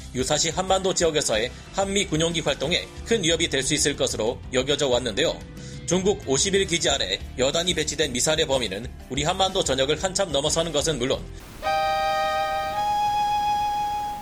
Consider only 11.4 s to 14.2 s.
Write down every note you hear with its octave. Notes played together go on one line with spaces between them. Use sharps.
D#5 G5
G#5